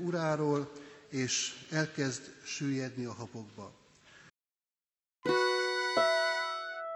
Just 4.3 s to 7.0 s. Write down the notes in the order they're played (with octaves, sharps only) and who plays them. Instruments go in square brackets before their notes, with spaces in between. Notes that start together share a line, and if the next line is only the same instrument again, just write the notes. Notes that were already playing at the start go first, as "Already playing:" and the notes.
[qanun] F#4 B4 [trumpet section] F#5 [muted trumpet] B5
[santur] E5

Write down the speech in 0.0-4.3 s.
uráról, és elkezd süllyedni a habokba.